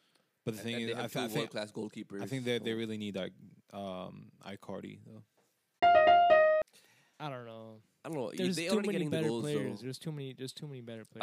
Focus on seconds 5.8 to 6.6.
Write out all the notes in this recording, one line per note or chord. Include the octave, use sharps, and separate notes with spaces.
F5
D#5
F5
D#5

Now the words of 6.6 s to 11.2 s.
I don't know. I don't know. There's they too already many getting better goals. players. So. There's too many. There's too many better players.